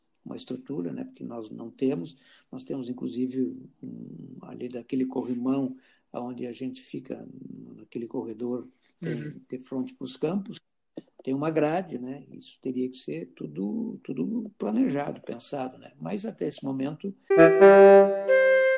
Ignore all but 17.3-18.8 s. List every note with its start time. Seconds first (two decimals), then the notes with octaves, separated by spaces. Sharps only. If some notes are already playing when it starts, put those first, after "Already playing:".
Already playing: G4
17.38 E3
17.61 G3
18.28 C5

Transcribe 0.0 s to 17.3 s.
uma estrutura, né, porque nós não temos. Nós temos, inclusive, um, ali daquele corrimão onde a gente fica, naquele corredor, uhum. ter fronte para os campos, tem uma grade, né? Isso teria que ser tudo, tudo planejado, pensado, né? Mas até esse momento